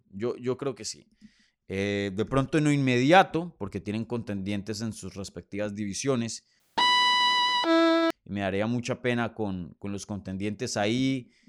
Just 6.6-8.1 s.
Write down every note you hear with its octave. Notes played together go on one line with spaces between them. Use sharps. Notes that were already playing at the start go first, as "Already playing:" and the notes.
B5
E4